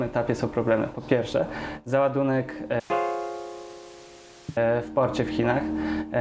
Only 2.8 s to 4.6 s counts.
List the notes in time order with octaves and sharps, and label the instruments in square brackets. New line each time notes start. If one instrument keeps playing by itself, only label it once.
[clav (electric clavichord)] F4 G#4 C5 C#5 F5 F#5